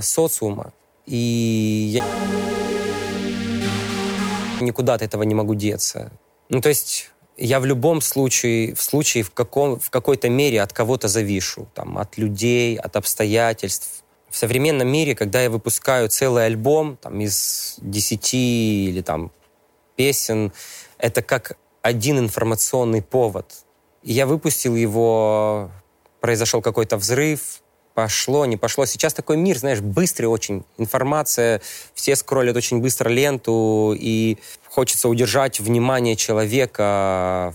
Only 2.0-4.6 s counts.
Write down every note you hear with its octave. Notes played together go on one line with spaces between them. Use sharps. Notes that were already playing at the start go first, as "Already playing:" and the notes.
Already playing: G2 G3 A#3 G#4
G#2 G3 A#3 G4
G4
G#4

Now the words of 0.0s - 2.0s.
социума, и я